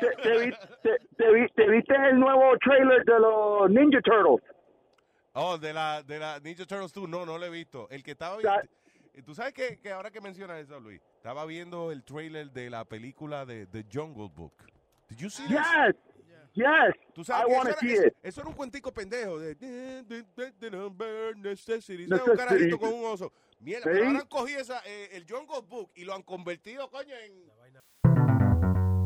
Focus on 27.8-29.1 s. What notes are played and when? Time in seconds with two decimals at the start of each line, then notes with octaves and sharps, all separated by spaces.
28.05 C3 E3
28.16 B2 D3
28.28 A2 C3
28.40 G2 B2
28.52 E2
28.62 F#2
28.75 F#2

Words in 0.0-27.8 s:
¿Te, te vi- te- te vi- te viste el nuevo trailer de los Ninja Turtles? Oh, de la, de la Ninja Turtles 2, no, no lo he visto. El que estaba viendo... Tú sabes que, que ahora que mencionas eso, Luis, estaba viendo el trailer de la película de The Jungle Book. Did you see this? Yes, Tú sabes I que wanna eso, see era, it. eso, eso era un cuentico pendejo de. Necessity. ¿Sabes? Un carajito con un oso. Mierda, Sí. pero ahora han cogido esa, eh, el Jungle Book y lo han convertido, coño, en...